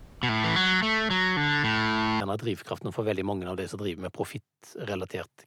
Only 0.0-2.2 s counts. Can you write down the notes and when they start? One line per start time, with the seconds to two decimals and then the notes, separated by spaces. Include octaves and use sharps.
0.23 B2
0.29 A2
0.44 E3
0.56 F#3
0.83 A3
1.10 F#3
1.37 D3
1.64 A2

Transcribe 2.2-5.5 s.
gjerne drivkraften for veldig mange av de som driver med profittrelatert